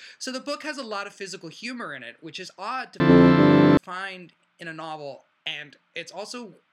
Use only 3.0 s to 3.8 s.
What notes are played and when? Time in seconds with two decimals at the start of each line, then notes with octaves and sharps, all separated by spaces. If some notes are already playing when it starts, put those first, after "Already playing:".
Already playing: D3 F3 C4 E4 A4
3.08 F2
3.38 G2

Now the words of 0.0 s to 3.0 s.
So the book has a lot of physical humor in it, which is odd to